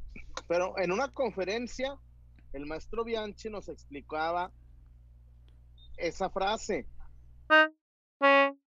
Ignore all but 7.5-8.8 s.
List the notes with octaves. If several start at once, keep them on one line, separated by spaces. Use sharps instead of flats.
D#4
C#4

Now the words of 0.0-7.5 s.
pero en una conferencia, el maestro Bianchi nos explicaba esa frase.